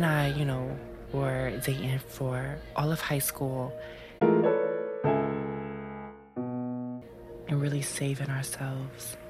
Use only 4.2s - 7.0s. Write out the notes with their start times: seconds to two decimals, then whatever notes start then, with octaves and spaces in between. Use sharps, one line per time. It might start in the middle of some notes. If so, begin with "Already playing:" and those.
4.21 E3 G#3 A3 F4 A#4
4.42 A4 B4 C#5 D5
5.04 C#2 A4 E5 G#5
6.36 B2